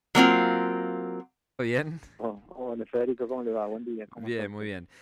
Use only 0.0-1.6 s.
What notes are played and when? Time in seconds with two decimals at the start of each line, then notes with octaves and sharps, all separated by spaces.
0.15 F#3 A#3 C4 F4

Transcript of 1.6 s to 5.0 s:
bien? Oh, hola, Federico, ¿cómo le va? Buen día. bien, muy bien.